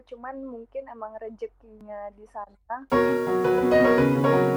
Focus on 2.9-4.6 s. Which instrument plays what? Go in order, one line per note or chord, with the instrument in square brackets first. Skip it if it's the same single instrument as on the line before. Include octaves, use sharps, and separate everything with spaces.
[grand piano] B2 A#4 C#5
B2
F#3
F#3 B4
B4
B2
B4 D#5
B2 A#4 C#5
C#3 B4
C#3
A#4 C#5
F#3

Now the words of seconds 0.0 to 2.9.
Cuman mungkin emang rezekinya di sana.